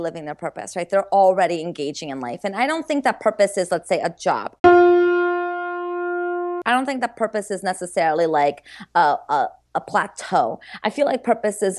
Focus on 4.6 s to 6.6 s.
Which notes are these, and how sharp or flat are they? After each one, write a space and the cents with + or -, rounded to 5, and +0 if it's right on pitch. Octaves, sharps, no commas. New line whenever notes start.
F4 +15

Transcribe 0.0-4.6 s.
living their purpose, right? They're already engaging in life. And I don't think that purpose is, let's say, a job.